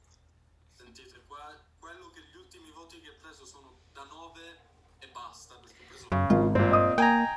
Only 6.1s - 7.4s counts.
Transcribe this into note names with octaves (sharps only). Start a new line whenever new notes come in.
F#2 C#3
G#1 F4
G2 A#2 C4
D#5 D#6
A#3 G5 G#5 A#5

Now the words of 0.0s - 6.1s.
Sentite, qua, quello che gli ultimi voti che ho preso sono da 9 e basta, perché ho preso